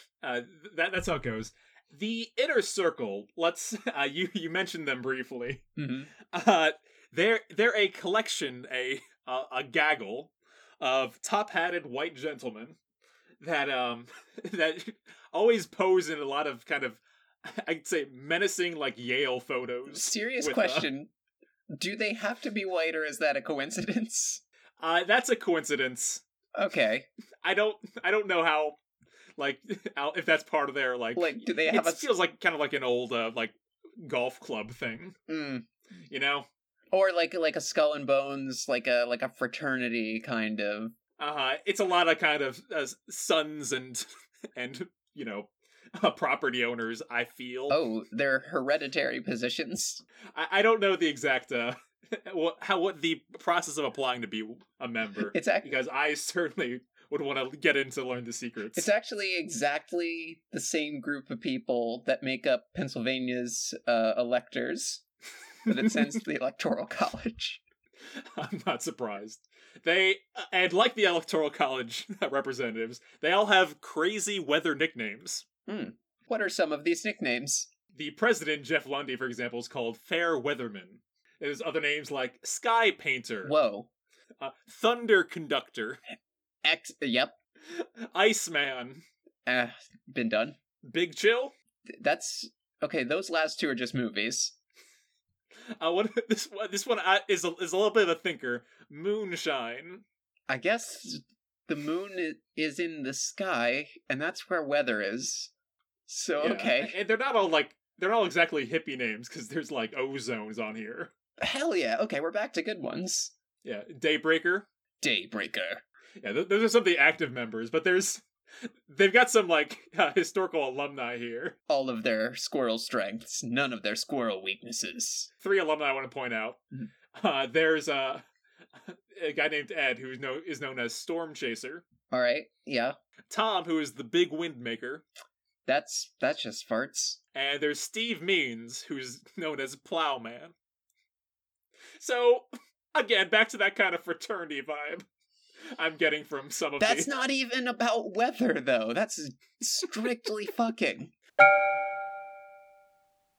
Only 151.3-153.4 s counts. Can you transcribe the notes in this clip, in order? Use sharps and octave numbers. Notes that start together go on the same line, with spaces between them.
D5 G5 F6 C#7 D7